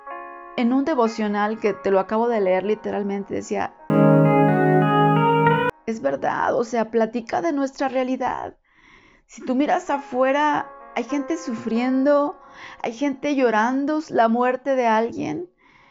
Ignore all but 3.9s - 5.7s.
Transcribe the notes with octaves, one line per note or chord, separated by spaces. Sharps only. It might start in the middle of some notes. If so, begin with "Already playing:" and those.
Already playing: D#3 G#3 C#4
G#4
F#4
G#4
A#4
A#4
B4